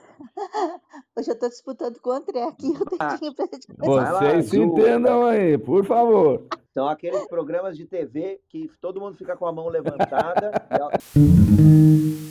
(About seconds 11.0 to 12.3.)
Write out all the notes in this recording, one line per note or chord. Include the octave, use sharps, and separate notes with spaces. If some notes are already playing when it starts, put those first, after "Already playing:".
D3
F2
G#2
G#2
D#3